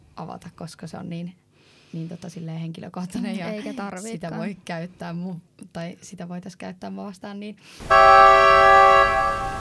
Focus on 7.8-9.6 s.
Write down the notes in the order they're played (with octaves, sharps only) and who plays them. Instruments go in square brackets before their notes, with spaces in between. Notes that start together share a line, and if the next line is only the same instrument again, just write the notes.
[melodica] G4 C#5 E5 G5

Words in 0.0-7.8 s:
avata, koska se on niin, niin tota silleen henkilökohtainen ja Eikä sitä voi käyttää mu, tai sitä voitaisiin käyttää mua vastaan, niin